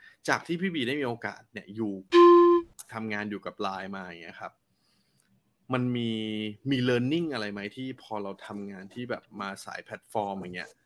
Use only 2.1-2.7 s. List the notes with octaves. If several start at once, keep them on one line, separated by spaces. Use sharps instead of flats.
F4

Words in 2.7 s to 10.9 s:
ทำงานอยู่กับไลน์มาอย่างเงี้ยครับมันมี มี learning อะไรไหมที่พอเราทำงานที่แบบมาสายแพลตฟอร์มอย่างเงี้ย